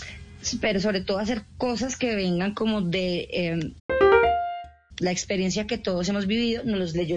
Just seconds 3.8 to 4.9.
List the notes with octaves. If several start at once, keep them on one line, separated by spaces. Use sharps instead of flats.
C5
G4
A#4
F5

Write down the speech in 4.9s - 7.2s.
la experiencia que todos hemos vivido, nos los leyó